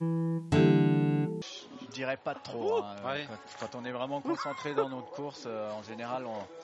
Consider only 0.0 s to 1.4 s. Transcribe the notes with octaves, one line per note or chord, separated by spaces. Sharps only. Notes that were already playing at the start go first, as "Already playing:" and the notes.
Already playing: E3
D3 E3 G3 A#3 E4 G4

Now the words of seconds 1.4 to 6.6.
je dirais pas trop. hein. ouais. Quand, on est vraiment concentré dans notre course, euh, en général,